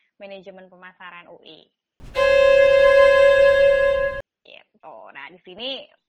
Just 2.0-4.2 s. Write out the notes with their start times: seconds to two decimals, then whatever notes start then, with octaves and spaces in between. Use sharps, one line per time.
2.15 C5 C#5